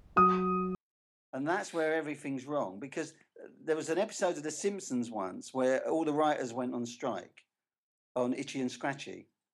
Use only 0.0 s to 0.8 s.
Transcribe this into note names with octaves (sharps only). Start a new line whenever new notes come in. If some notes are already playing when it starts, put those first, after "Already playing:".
F#3 D#6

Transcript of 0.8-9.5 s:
and that's where everything's wrong because there was an episode of The Simpsons once where all the writers went on strike on Itchy and Scratchy.